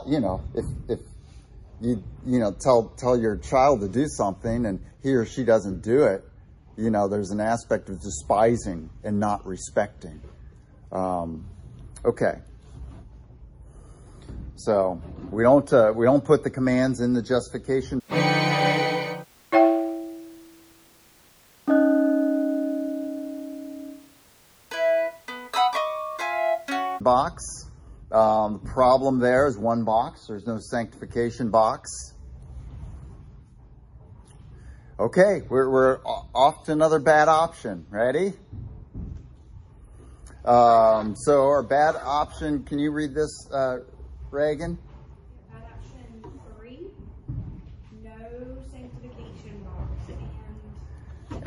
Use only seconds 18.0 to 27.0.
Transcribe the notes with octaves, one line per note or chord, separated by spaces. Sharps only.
D3 F3 D#4 B4 G5 C#7
E4 C#5 E5 G5
C#4 D#4 D#5 F#6
E4 B4
B3
F#5 B5 D#6 E6
D#5 E5 C#6 D6
F4 E5 F5 G#5
C#4 F#4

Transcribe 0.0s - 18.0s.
You know, if if you you know tell tell your child to do something and he or she doesn't do it you know there's an aspect of despising and not respecting. Um, okay. So we don't uh, we don't put the commands in the justification